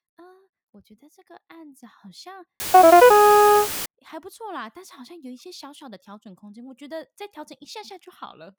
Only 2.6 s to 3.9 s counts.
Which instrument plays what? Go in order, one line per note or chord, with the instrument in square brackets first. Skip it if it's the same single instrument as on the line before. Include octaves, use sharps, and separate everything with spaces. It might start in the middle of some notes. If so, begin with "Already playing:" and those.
[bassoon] F#4
E4
F4
B4
G#4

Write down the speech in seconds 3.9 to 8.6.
还不错啦，但是好像有一些小小的调整空间，我觉得再调整一下下就好了。